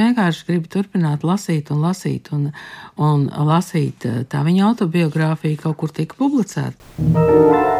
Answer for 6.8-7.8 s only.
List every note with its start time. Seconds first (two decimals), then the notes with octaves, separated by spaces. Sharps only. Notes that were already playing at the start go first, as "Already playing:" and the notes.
6.98 E2 A#2 D#3 E3
7.14 A#4 D#5 A#5 E6
7.28 D4 D#4 F#4 A4 A#4 A5
7.49 F5 F#5 B5 C6 E6 A6
7.63 C5 E5 F#5 A#5